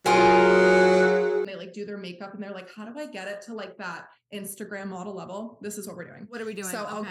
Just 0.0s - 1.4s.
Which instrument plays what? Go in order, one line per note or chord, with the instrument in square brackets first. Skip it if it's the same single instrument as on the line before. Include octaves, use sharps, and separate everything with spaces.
[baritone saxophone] F#3 [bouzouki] F4 G#4 A#4